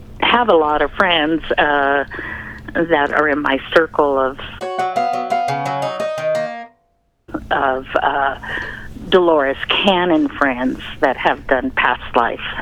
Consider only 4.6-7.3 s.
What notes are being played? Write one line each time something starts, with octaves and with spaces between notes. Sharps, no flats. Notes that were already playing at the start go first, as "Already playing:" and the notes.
F#4 C#5
F#3 F#5
B3 F5
F#3
B3 F5
C#3
F#3
D#4
D#4 D#5
D#3
A#3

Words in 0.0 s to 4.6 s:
have a lot of friends uh, that are in my circle of